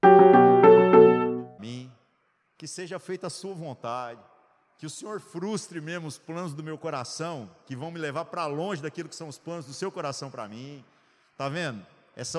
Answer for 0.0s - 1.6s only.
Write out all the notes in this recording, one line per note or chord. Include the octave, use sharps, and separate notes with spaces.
F#3 G4
F#3
B2 G4
B2
F#3 A4
F#3
B2 A4
B2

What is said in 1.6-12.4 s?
mim, que seja feita a sua vontade, que o Senhor frustre mesmo os planos do meu coração, que vão me levar para longe daquilo que são os planos do seu coração para mim. Tá vendo? Essa